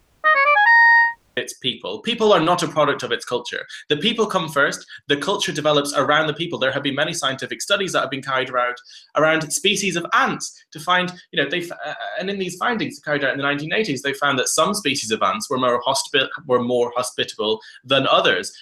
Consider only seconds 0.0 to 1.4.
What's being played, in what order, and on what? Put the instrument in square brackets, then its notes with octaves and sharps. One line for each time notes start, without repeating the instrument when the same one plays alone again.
[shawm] D#5
C#5
D5
G#5
A#5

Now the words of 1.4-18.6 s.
its people. People are not a product of its culture. The people come first, the culture develops around the people. There have been many scientific studies that have been carried around around species of ants to find, you know, they uh, Uh, and in these findings carried out in the 1980s, they found that some species of ants were more, hospi- were more hospitable than others,